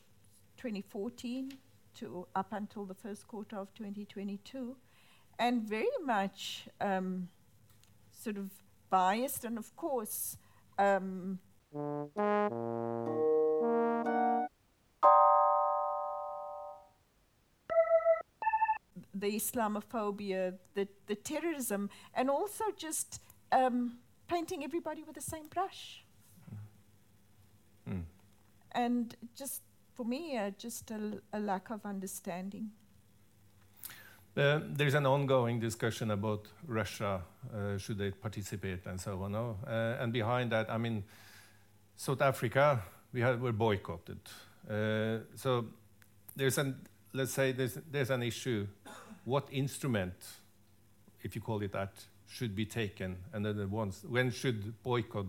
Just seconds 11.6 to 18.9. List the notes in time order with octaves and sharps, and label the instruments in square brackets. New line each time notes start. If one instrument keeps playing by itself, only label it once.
[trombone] D3
[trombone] G#3 [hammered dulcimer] G#5
[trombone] A#2
[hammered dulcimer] D#3
[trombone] A#3
[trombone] A#3 [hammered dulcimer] D4 F#5
[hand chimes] D5 F#5 G5 A#5 C6 D#6
[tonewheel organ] E5
A5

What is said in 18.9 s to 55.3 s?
the Islamophobia, the, the terrorism, and also just um, painting everybody with the same brush. Mm. And just, for me, uh, just a, a, lack of understanding. Uh, there's an ongoing discussion about Russia, uh, should they participate and so on. No? Uh, and behind that, I mean, South Africa, we have, were boycotted. Uh, so there's an let's say there's, there's an issue, what instrument, if you call it that, should be taken, and then the ones, when should boycott